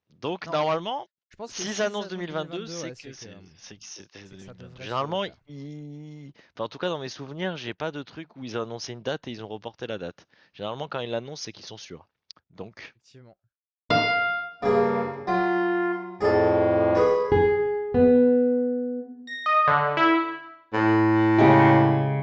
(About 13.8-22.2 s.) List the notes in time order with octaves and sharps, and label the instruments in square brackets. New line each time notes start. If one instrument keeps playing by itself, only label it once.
[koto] F5
[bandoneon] G2 A#3 [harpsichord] C#3 G#4
[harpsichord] F#3 [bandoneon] F4
[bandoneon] F2 A2 [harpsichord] G#4 A4
[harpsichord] G#4 B4 C#5
[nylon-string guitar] G#4
B3
[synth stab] A#6
D#5
D3
E4
[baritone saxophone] A2
[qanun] C#3 G#3 G4